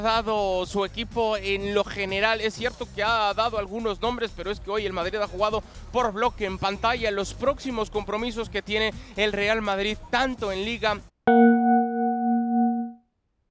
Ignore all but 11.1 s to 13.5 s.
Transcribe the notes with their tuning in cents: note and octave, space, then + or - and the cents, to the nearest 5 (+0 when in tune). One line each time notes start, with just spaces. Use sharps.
A#3 +0 F#5 +0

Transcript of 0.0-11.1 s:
dado su equipo en lo general. Es cierto que ha dado algunos nombres, pero es que hoy el Madrid ha jugado por bloque en pantalla los próximos compromisos que tiene el Real Madrid, tanto en Liga